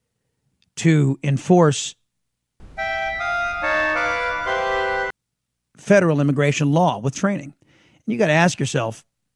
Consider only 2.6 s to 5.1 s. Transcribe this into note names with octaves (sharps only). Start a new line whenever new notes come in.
E5 G5
F5 D#6
D#4 C#5 A5
B4 F5 D6
G4 B4 C5 E5 C6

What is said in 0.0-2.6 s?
to enforce